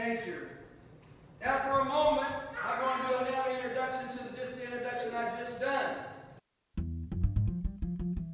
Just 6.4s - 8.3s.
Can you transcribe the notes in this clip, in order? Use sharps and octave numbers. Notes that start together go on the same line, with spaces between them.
E2
F2
G2
G#2
F3
G3
F3
F3
E3